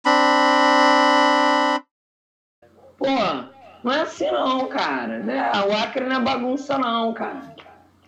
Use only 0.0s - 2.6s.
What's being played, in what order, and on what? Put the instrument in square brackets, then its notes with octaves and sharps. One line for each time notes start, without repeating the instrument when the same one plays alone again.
[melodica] C4 D4 B5